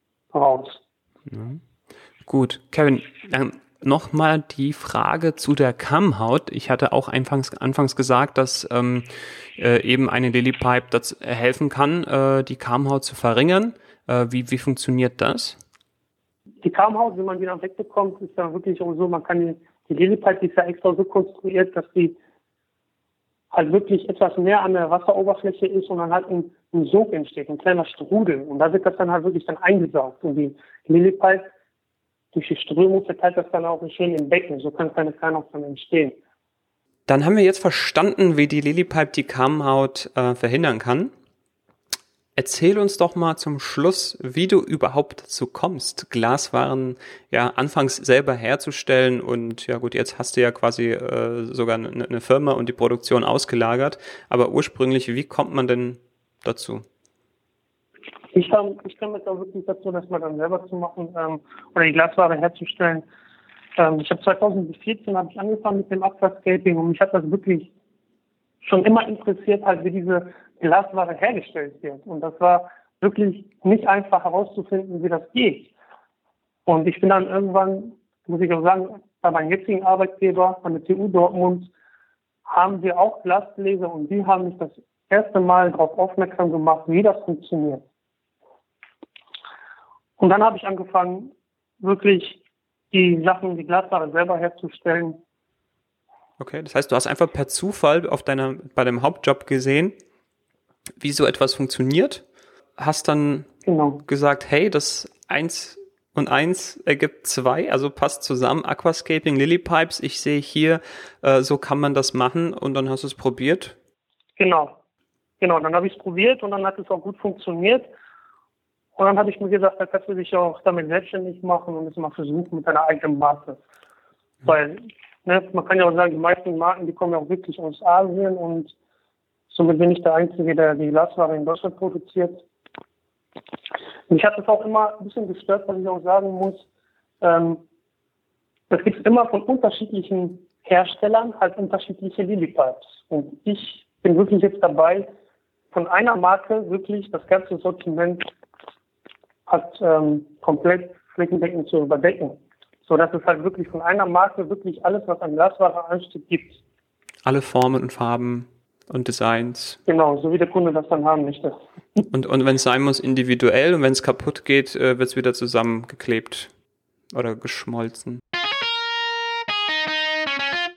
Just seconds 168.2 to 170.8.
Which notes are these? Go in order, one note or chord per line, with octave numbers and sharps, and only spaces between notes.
F4
G#4
C#5
A#4
G#4
D#4
D#4
C#4
C#4
F4